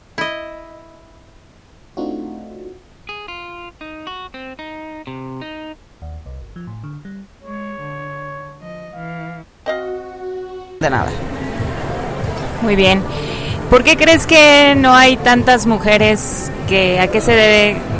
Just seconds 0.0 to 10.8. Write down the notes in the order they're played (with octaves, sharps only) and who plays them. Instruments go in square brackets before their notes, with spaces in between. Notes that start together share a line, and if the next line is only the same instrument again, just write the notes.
[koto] E4 D#5
[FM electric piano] A3 C4 D4 D#4 F4 F#4
[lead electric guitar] G#4
F4
D#4
F#4
C4
D#4
C3
D#4
[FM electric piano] D#2
C2
G1
F3
A2
D3
G3
[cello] G#3 [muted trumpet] C#5
[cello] D3
F3 D#5
[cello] E3 [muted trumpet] F5
[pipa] C4 D#5 F5 [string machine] F#4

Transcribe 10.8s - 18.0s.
de nada. Muy bien. ¿Por qué crees que no hay tantas mujeres que a qué se debe